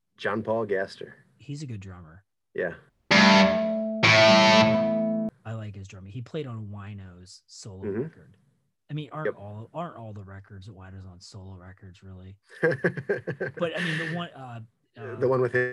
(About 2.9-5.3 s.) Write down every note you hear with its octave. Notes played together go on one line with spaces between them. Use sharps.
G2 A3
A2 E3
G3
A3
B3